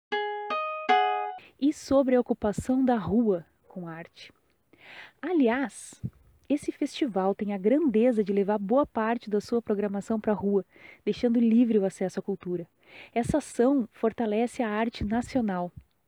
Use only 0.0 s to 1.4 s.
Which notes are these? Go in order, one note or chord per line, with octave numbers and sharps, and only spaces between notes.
G#4
D#5
G#4 D#5 F#5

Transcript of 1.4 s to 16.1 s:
e sobre a ocupação da rua com arte. Aliás, esse festival tem a grandeza de levar boa parte da sua programação para a rua, deixando livre o acesso à cultura. Essa ação fortalece a arte nacional.